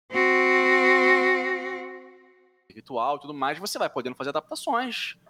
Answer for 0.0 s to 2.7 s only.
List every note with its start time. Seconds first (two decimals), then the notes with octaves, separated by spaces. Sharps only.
0.12 C4 F#4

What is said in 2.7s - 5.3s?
ritual e tudo mais, você vai podendo fazer adaptações.